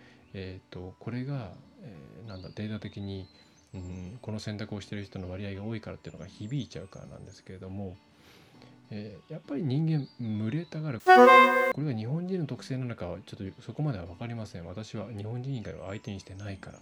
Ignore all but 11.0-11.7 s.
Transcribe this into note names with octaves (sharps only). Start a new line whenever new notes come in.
F#4
B3
C5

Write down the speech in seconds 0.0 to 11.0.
えーと、これが、え、なんだデータ的に、うん、この選択をしてる人の割合が多いからっていうのが響いちゃうからなんですけれども、えー、やっぱり人間群れたがる。